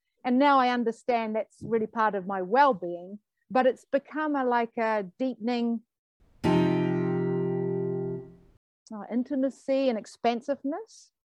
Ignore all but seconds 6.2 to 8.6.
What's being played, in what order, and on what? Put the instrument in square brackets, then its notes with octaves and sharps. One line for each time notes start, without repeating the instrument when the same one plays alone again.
[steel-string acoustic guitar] C3 F3 D#4 G4